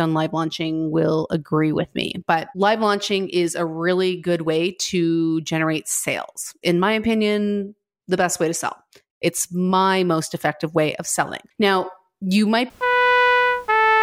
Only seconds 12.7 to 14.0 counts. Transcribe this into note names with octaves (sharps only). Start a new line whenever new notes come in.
B4
A4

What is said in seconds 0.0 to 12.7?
done live launching will agree with me. But live launching is a really good way to generate sales. In my opinion, the best way to sell. It's my most effective way of selling. Now, you might